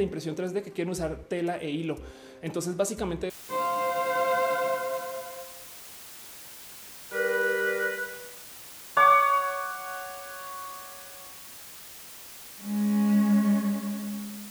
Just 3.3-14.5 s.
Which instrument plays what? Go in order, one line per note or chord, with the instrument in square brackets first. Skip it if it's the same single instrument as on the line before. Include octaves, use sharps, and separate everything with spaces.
[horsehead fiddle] C5 F5
[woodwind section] G3 A#4 B4
[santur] C#5 F#5 D6
[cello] G#3 C#4